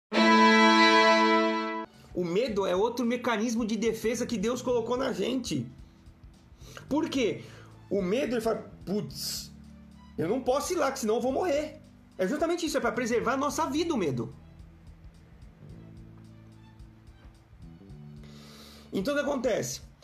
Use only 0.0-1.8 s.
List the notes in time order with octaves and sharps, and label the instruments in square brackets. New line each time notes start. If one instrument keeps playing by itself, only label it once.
[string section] A3 E4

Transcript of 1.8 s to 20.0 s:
o medo é outro mecanismo de defesa que Deus colocou na gente. Por quê? O medo ele fala, putz, eu não posso ir lá, que senão eu vou morrer. É justamente isso, é para preservar a nossa vida o medo. Então o que acontece?